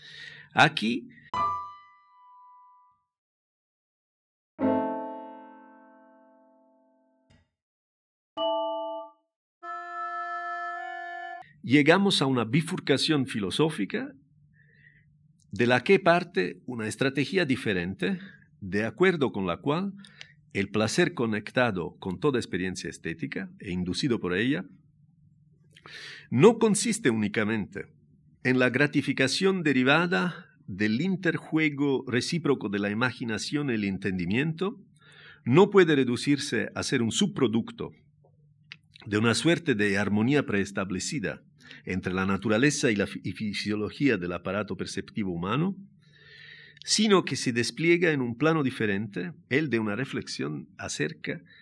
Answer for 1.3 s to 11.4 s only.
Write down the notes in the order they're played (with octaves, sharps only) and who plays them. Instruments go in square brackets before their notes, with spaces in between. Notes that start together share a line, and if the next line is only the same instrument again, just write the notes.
[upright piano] B5 D6
[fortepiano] A3 C4 C#4 D#4
[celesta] D#4 E5 A5 D6 F#7
[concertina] F4 [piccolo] E6
[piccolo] F#5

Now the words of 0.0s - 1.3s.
Aquí